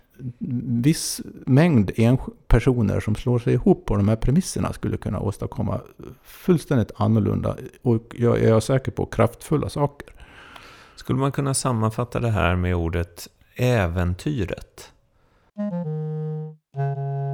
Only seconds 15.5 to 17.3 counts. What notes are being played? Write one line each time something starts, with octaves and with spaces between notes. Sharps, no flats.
G#3
F3
D#3
C#3
C#3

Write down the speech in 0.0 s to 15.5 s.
viss mängd personer som slår sig ihop på de här premisserna skulle kunna åstadkomma fullständigt annorlunda och jag är säker på kraftfulla saker. Skulle man kunna sammanfatta det här med ordet äventyret?